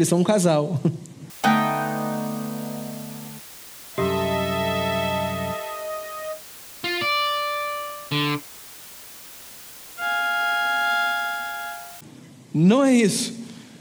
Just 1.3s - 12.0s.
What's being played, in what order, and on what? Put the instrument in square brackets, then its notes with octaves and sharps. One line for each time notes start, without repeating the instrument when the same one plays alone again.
[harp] D3 A3 [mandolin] B3 D#4 G5
[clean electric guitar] C2 F#2 [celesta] G4 [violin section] A4 E5 [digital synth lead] D#5
[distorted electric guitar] F4
D5
D3
[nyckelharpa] F5 G#5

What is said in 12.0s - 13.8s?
Não é isso.